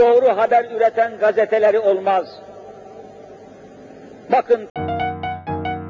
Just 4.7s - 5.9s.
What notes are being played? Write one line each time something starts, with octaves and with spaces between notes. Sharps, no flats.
F#2 D#3 A#3 F#5
F5
F#5
F#5
F#2 D#3 A#3 G#5
F#5